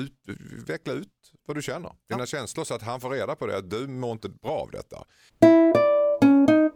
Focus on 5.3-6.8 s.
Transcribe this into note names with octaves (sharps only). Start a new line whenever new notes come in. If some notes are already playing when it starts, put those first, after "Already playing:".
E4
D5
C#4
D#4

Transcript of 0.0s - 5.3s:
Ut, veckla ut vad du känner, dina känslor så att han får reda på det, att du mår inte bra av detta.